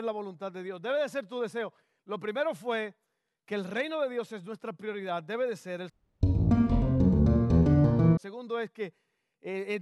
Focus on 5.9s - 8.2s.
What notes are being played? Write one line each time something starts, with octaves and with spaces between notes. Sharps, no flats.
F#2
A1
A#3
F1
C3
F#2
D2
A#2
E2
D3
A#2
E3